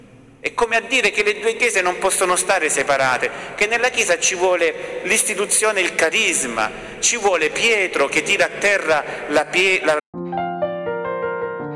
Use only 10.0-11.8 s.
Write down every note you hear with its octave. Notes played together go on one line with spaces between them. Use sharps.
F3 C4 F4
G5
F5
D5
A#4
C5
A#4
A#4
D3